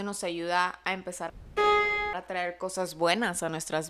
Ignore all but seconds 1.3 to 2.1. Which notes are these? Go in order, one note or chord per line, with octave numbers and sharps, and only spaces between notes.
G#4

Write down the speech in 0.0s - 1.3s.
nos ayuda a empezar